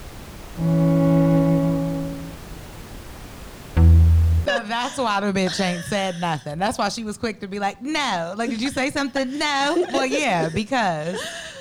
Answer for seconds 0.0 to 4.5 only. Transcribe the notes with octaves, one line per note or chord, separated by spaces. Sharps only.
E3 C#4
E2